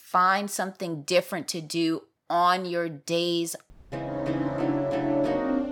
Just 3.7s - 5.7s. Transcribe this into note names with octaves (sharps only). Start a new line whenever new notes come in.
C#3 E3 G#3 C4 C#4 D#4
C#3 E3 G#3 C4 D4 E4
C#3 F#3 A3
C#3 F#3 A3
F#3 A#3 C4 D4 D#4 F#4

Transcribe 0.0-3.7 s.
Find something different to do on your days